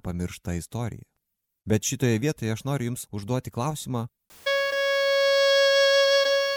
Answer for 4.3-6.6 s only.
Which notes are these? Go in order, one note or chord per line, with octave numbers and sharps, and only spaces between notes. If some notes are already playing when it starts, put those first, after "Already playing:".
C#5
C#5
C#5